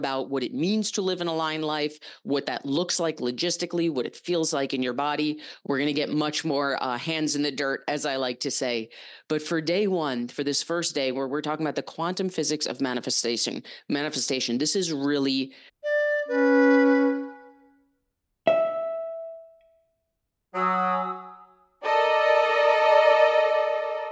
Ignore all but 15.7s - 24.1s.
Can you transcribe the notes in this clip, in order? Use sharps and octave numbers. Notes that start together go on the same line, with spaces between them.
D5
C#4 B4
E5
F#3 G#5 D#6 E6
A4 A#4 D5 D#5